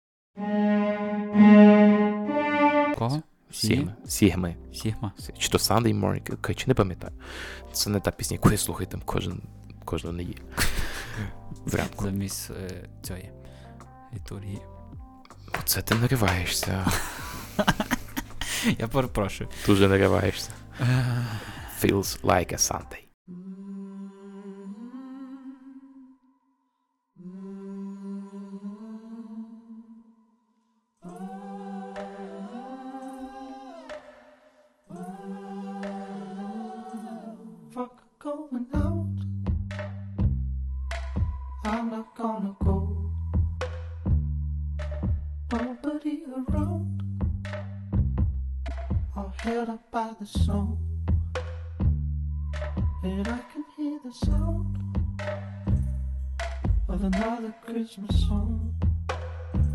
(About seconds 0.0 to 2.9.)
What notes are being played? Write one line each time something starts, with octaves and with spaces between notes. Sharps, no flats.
G#3
G#3
D4